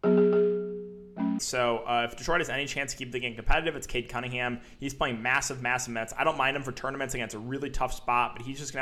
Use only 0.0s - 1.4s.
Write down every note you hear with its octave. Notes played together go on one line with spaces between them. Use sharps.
F#3 B3 G#4
G#4
G#4
F#3 A3 C#4